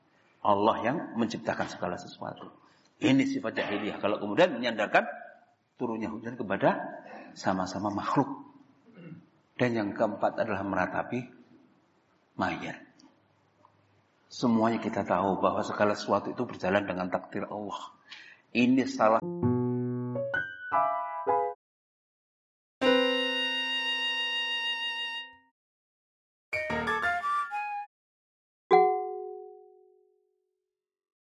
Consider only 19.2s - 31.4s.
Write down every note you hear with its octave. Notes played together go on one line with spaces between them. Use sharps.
F3
B2
C#5
F#6 G6
E5 F5 G#5 B5 D6 E6
G#4 B4 F5 G#5 B5
C4 B4 A#5
D#5 C#7 D7
D#1 A#3 A#4
A4 D6 G#6 A6
F5 F6 A6
D6
G#5
F#4 G#4 F#5